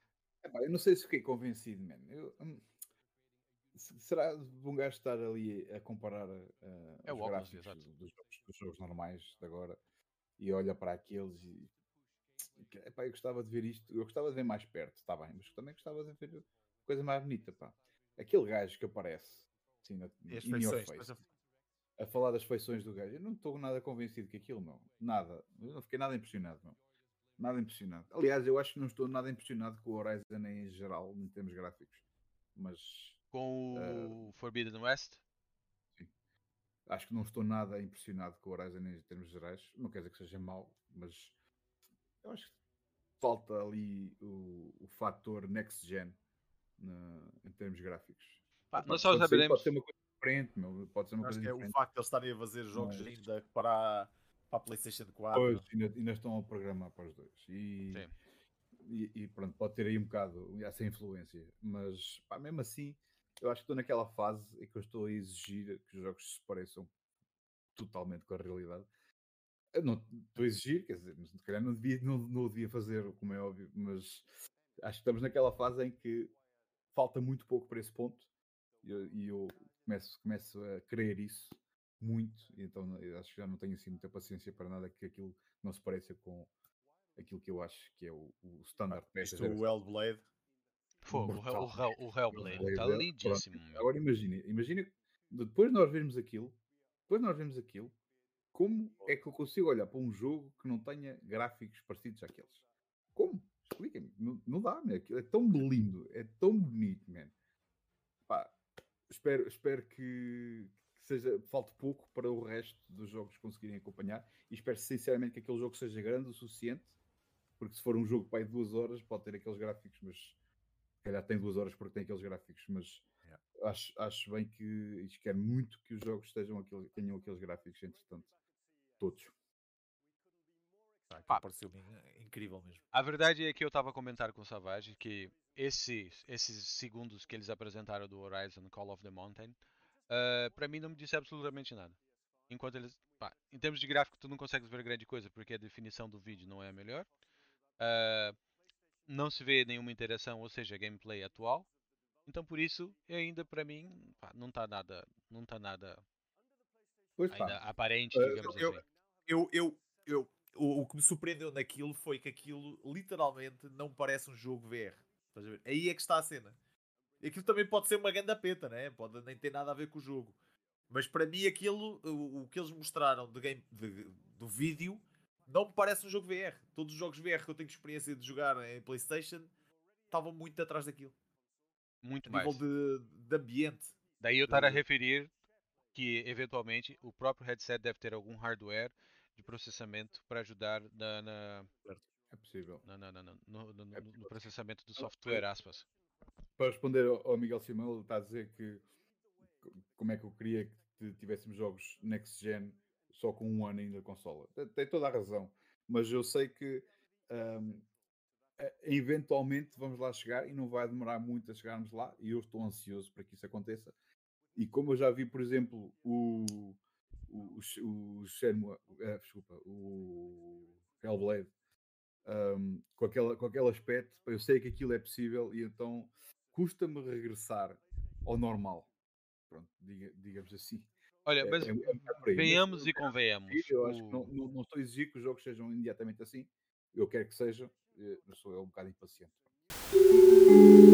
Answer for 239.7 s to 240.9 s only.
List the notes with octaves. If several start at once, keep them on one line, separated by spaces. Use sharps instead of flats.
F#4 G4
A3 F#4
A3 G4
G#3 D4 G#4
F#4
G4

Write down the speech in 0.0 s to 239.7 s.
Eu não sei se fiquei convencido, man. Eu, hum, se- será de um gajo estar ali a comparar uh, É os gráficos dos jogos, dos jogos normais de agora e olha para aqueles e epá, eu gostava de ver isto, eu gostava de ver mais perto, está bem, mas também gostava de ver coisa mais bonita, pá. Aquele gajo que aparece assim, na, E as feições. face, estás a- a falar das feições do gajo, eu não estou nada convencido que aquilo, meu. Nada. Eu não fiquei nada impressionado, meu. Nada impressionado. Aliás, eu acho que não estou nada impressionado com o Horizon em geral, em termos gráficos. Mas com o Forbidden West. acho que não estou nada impressionado com o Horizon em termos gerais. Não quer dizer que seja mau, mas eu acho que falta ali o, o fator next gen na- em termos gráficos. Pá, Pode- nós só pode ser- saberemos. Pode ser uma coisa diferente, meu. Pode ser uma Acho coisa que é o diferente. facto de eles estarem a fazer jogos Mas- ainda para, para a PlayStation 4. Pois, ainda, ainda estão a programar para os dois. E, Sim. e, e pronto, pode ter aí um bocado essa influência. Mas pá, mesmo assim, eu acho que estou naquela fase em que eu estou a exigir que os jogos se pareçam totalmente com a realidade. Eu não estou a exigir, quer dizer, se calhar não devia, não, não o devia fazer, como é óbvio, mas acho que estamos naquela fase em que falta muito pouco para esse ponto e eu, e eu começo, começo a querer isso muito, então eu acho que já não tenho assim muita paciência para nada que aquilo não se pareça com aquilo que eu acho que é o, o standard geração. o Hellblade. Pô, o, o, Hell- o Hellblade está lindíssimo. Agora imagina, imagina, depois de nós vermos aquilo, depois de nós vermos aquilo, como é que eu consigo olhar para um jogo que não tenha gráficos parecidos àqueles? Como? Explica-me. Não, não dá, né? Aquilo é tão lindo, é tão bonito, man. Pá, espero, espero que seja, falte pouco para o resto dos jogos conseguirem acompanhar e espero sinceramente que aquele jogo seja grande o suficiente, porque se for um jogo para aí duas horas, pode ter aqueles gráficos, mas se calhar tem duas horas porque tem aqueles gráficos, mas Yeah. acho, acho bem que isto quer muito que os jogos estejam aquele, tenham aqueles gráficos, entretanto, todos. Pareceu-me in- incrível mesmo. A verdade é que eu estava a comentar com o Savage que esses, esses segundos que eles apresentaram do Horizon Call of the Mountain, ah, pra mim não me disse absolutamente nada. Enquanto eles. pá, em termos de gráfico, tu não consegues ver grande coisa porque a definição do vídeo não é a melhor. Ah, não se vê nenhuma interação, ou seja, gameplay atual. Então por isso, ainda pra mim, pá, não tá nada. Não tá nada Pois ainda pá, aparente, eh, digamos eu- assim. Eu, eu, eu, o, o que me surpreendeu naquilo foi que aquilo literalmente não parece um jogo VR. Aí é que está a cena. Aquilo também pode ser uma ganda peta, né? Pode nem ter nada a ver com o jogo. Mas para mim aquilo, o, o que eles mostraram de game, de- do vídeo, não me parece um jogo VR. Todos os jogos VR que eu tenho experiência de jogar em Playstation estavam muito atrás daquilo. Muito A mais. nível de, de ambiente. Daí eu estar a referir que eventualmente o próprio headset deve ter algum hardware de processamento para ajudar na, na- é possível. na- na- no, no- É no- no processamento do software, aspas. Para responder ao, Miguel Simão, ele está a dizer que co- como é que eu queria que tivéssemos jogos next gen só com um ano ainda de consola. Tem, toda a razão, mas eu sei que eh, eventualmente vamos lá chegar e não vai demorar muito a chegarmos lá e eu estou ansioso para que isso aconteça. E como eu já vi, por exemplo, o o, o, o Shenmue, eh, desculpa, o Hellblade ahm, com, aquela, com aquele aspecto, eu sei que aquilo é possível e então custa-me regressar ao normal. Pronto, diga- digamos assim. Olha, É- mas é- é. Mas venhamos e convenhamos. Eu acho que não, o- não, não estou a exigir que os jogos sejam imediatamente assim. Eu quero que sejam, eh, mas sou eu um bocado impaciente.